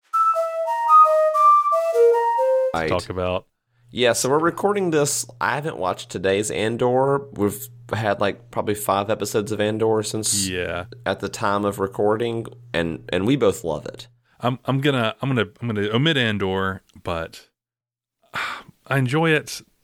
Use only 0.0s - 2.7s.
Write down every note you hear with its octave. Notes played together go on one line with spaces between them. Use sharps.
E6
E5
A#5
D#6
D#5
D6
E5
A#4
A#5
C5